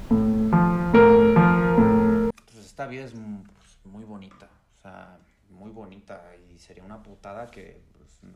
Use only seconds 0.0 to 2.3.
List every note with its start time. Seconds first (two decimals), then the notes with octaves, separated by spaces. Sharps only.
0.11 A2
0.53 F3
0.94 A2 A#4
1.36 F3
1.78 A2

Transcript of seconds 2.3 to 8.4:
pues esta vida es pues, muy bonita, o sea, muy bonita y sería una putada que pues,